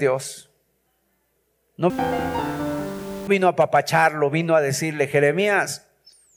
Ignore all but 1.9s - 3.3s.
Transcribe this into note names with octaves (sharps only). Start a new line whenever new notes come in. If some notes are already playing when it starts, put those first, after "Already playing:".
Already playing: C4
E2 G5
F5
E2
F5
A#5
D3 A5
D4
G3
G3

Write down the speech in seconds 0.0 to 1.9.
Dios. No